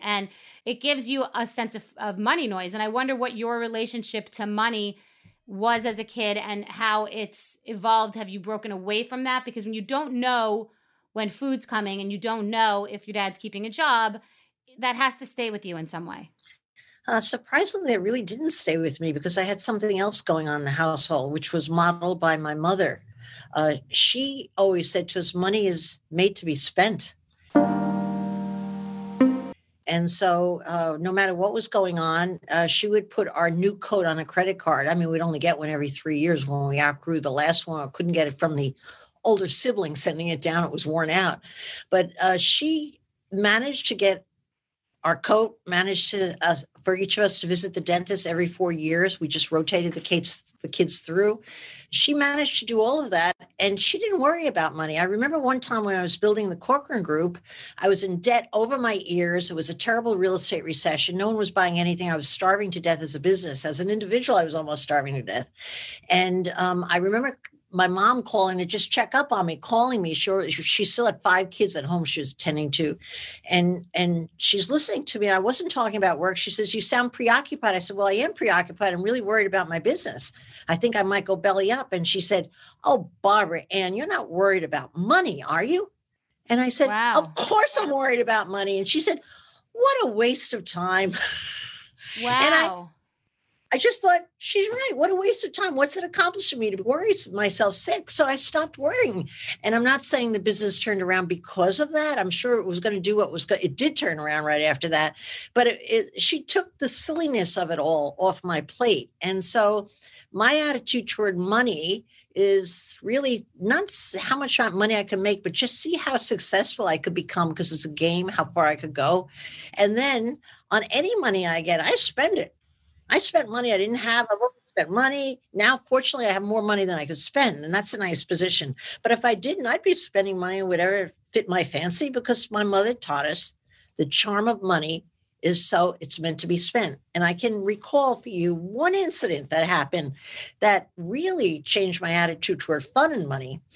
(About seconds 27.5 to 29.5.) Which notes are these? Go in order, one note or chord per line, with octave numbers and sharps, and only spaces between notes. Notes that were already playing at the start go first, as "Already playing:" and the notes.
G2 D#3 A#3 D4
C4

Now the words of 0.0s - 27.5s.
And it gives you a sense of, of money noise. And i wonder what your relationship to money was as a kid and how it's evolved. Have you broken away from that? Because when you don't know when food's coming and you don't know if your dad's keeping a job that has to stay with you in some way Uh, surprisingly, it really didn't stay with me because I had something else going on in the household, which was modeled by my mother. Uh, she always said to us, money is made to be spent.